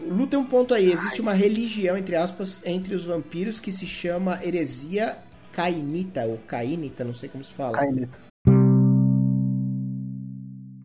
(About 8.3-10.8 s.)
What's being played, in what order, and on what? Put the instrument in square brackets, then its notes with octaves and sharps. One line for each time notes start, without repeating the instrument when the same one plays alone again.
[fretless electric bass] C3 G3